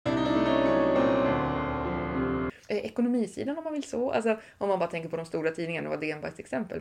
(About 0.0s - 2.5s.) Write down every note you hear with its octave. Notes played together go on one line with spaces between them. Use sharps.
C2 D4 E4
D#4
D4 E4
A3
C#4 D#4
F#3 C#4
A#2 C4
D2
D2
F3
C3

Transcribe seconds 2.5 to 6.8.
eh, ekonomisidan om man vill så. Alltså om man bara tänker på de stora tidningarna, nu var DN bara ett exempel,